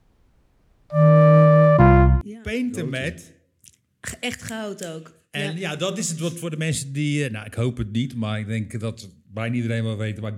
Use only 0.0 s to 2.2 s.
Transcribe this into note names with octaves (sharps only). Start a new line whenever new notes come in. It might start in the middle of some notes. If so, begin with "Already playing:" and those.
D#3 D5
C2 F4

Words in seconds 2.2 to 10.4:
Ja. Painten Go to. met. Echt goud ook. En ja. dat is het wat voor de mensen die... eh, Nou, ik hoop het niet, maar ik denk dat bijna iedereen wel weet waar